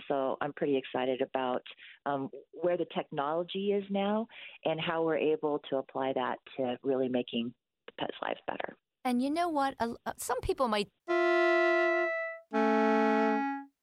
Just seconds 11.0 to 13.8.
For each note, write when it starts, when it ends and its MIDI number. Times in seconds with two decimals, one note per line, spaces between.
11.09 12.04 65
11.09 12.37 76
12.53 13.36 57
12.53 13.61 61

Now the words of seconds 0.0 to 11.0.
so I'm pretty excited about um, where the technology is now and how we're able to apply that to really making the pets' lives better. And you know what? Uh, some people might